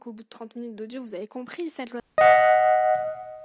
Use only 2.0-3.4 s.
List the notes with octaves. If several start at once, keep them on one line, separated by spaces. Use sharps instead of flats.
D#5 F#5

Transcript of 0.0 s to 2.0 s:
qu'au bout de 30 minutes d'audio, vous avez compris, cette loi